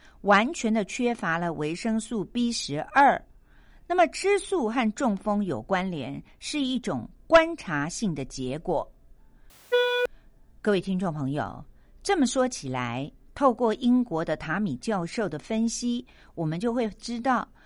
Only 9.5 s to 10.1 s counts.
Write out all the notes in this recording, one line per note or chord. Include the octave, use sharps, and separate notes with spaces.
B4